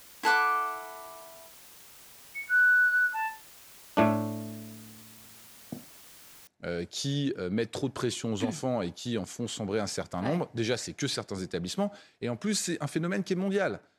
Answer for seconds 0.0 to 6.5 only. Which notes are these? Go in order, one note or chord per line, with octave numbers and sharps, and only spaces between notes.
E4 A4 F#5 D6
C#7
F#6
A5
A2 A3 D4